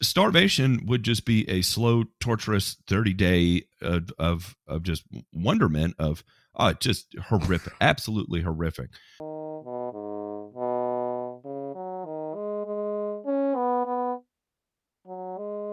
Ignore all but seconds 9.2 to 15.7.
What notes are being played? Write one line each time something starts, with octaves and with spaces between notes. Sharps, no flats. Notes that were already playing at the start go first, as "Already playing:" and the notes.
Already playing: D#3
B2
G#2
B2
C#3
F#3
D#3
G#3
G#3
C#4
B3
B3
F#3
G#3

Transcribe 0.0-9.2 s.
Starvation would just be a slow, torturous thirty day of of, of just wonderment of uh, just horrific, absolutely horrific.